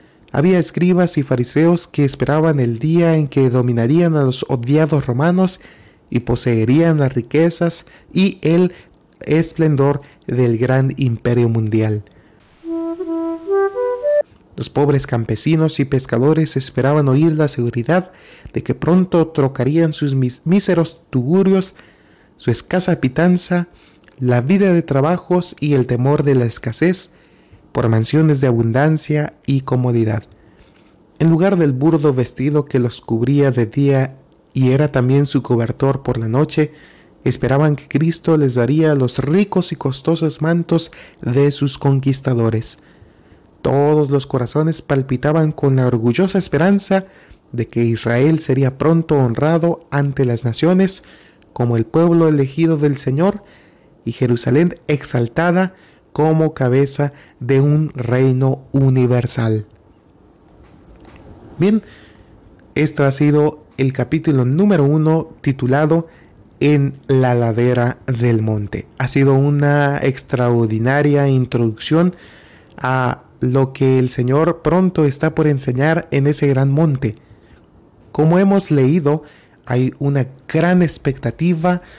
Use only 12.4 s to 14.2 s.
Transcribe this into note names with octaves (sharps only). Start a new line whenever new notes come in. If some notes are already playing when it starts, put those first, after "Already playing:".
E4
F#4
E4
G4
B4
D5